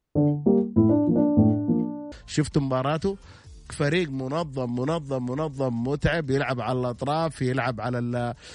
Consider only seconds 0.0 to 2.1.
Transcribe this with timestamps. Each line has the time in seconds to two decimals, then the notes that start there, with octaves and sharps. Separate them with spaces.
0.15 D3
0.46 G3 A#3
0.76 A2 E4
0.89 D4
1.07 F3 A#3
1.16 D4
1.37 A2
1.68 F3 A#3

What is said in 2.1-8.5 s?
شفت مباراته؟ فريق منظم منظم منظم متعب يلعب على الأطراف يلعب على ال